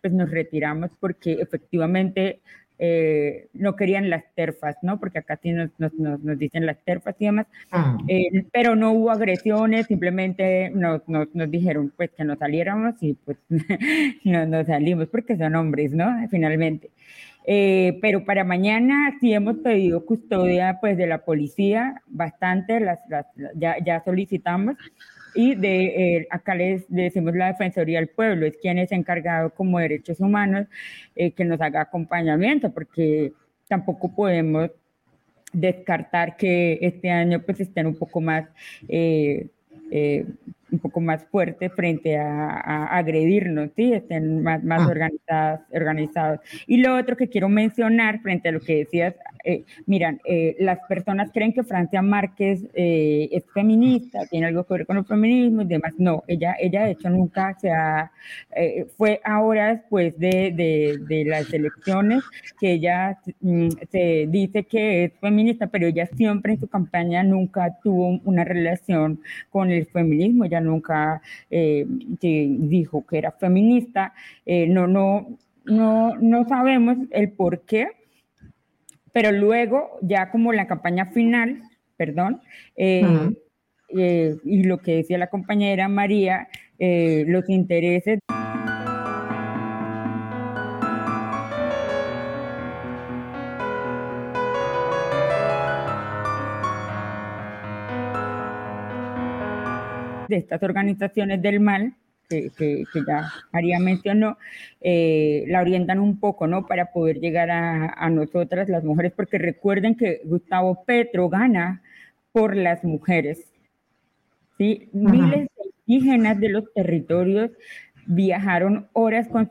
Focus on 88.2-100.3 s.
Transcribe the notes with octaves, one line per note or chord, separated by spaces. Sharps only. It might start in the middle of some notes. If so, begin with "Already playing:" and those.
A2 D6
A2
F#6
B3
E6
G#3 D6
A2
A2
A2
A2
B3
G#3 F#6
A2 E6
A2 D6
C#4 C#6
D5
E2
C#5
G#3
C#5
B2
C#4
E2
B2
B2
C#4
G#3 B4
B2
B2
G#3 B4
C#5
C#2
B4
E3
C#5
C#3 D5
E5
G#3
G#5
C#2
F#6
G#2 E6
G#2
D6
C#4
F#3 C#6
G#2
G#2
G#2
G#2
B3
G#3 E6
G#2
G#2
B3
E2
G#3
B2 D6
B3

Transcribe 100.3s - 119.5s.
de estas organizaciones del mal, que, ya María mencionó, la orientan un poco, ¿no? Para poder llegar a, a, nosotras, las mujeres, porque recuerden que Gustavo Petro gana por las mujeres. ¿sí? Miles de indígenas de los territorios viajaron horas con